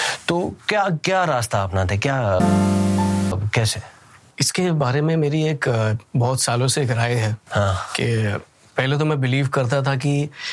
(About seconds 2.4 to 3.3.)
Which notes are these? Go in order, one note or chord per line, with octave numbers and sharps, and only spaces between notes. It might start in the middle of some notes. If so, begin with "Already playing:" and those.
Already playing: G2 F3 A3 F5
A5